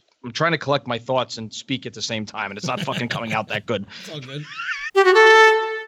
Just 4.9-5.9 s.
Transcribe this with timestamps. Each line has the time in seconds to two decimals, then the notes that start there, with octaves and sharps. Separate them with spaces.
4.95 G4
5.05 F#4
5.14 A4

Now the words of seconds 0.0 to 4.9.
I'm trying to collect my thoughts and speak at the same time, and it's not fucking coming out that good. It's all good.